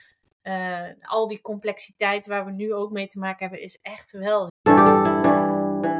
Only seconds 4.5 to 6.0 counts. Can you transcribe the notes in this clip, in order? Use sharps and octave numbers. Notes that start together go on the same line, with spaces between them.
G2 E3 G3 A4
G4
A4
E4
G2 E3 G3
E3